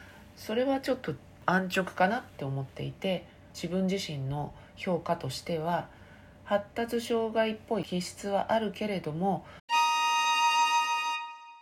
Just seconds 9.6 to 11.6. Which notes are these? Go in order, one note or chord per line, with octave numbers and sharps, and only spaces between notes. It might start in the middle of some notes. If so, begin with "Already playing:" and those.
A#5 D#6